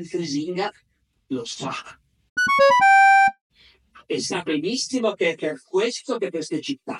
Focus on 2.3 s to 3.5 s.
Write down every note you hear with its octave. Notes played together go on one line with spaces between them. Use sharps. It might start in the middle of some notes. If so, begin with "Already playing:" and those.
F#6
C#6
C#5
B5
G5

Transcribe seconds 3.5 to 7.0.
Sa benissimo che è per questo che queste città